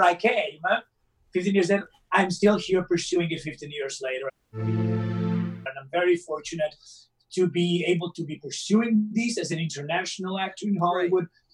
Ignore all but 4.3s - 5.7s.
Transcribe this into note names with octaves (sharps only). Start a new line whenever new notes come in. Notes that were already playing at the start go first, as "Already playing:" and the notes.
A2 F3 A4